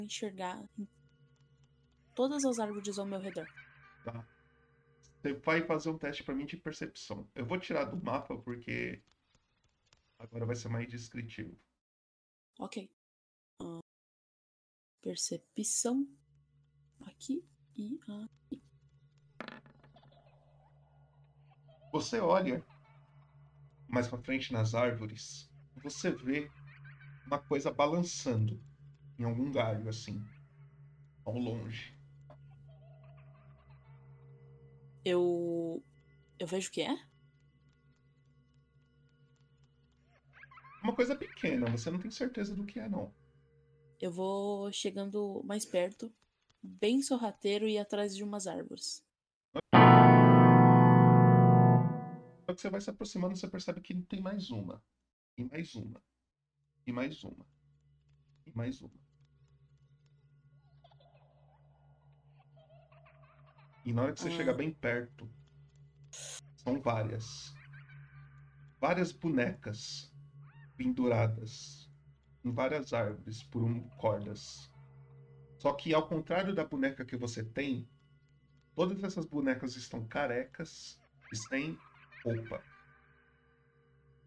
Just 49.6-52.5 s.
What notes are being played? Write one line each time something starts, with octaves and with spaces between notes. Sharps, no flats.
B2 D#3 F3 A3 B3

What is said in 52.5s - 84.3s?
hora que você vai se aproximando, você percebe que tem mais uma. E mais uma. E mais uma. E mais uma. E na hora que você Ah. chega bem perto, são várias. Várias bonecas penduradas em várias árvores por um, cordas. Só que ao contrário da boneca que você tem, todas essas bonecas estão carecas e sem roupa.